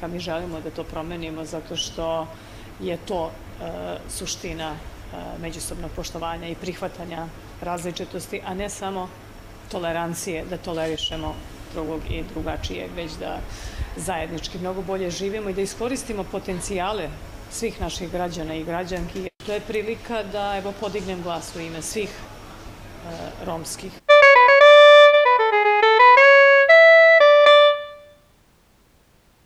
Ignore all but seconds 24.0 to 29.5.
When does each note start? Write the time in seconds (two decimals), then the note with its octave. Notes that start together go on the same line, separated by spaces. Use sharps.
24.09 D5
24.22 C#5
24.35 B4
24.48 C#5
24.61 D5
25.13 D5
25.25 B4
25.39 A4
25.52 G#4
25.65 G#4
25.82 A4
25.99 B4
26.17 C#5
26.69 E5
27.20 D5
27.46 D5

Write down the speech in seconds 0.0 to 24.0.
a mi želimo da to promenimo zato što je to e, suština e, međusobnog poštovanja i prihvatanja različitosti, a ne samo tolerancije, da tolerišemo drugog i drugačijeg, već da zajednički mnogo bolje živimo i da iskoristimo potencijale svih naših građana i građanki. To je prilika da evo podignem glas u ime svih e, romskih